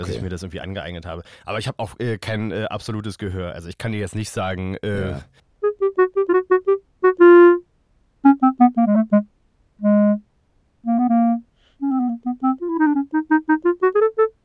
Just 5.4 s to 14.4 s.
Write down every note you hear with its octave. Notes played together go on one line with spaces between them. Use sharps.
G#4
G4
F#4
G4
F4
F#4
F#4
G4
F#4
F4
C#4
C4
B3
A#3
G#3
A3
G#3
G#3
A#3
B3
A#3
C#4
C4
B3
A#3
B3
C4
F4
E4
D#4
D4
C#4
D#4
D#4
D#4
F4
F#4
G#4
A4
A4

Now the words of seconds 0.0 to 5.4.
dass ich mir das irgendwie angeeignet habe. Aber ich habe auch äh, kein äh, absolutes Gehör. Also ich kann dir jetzt nicht sagen, äh, ja.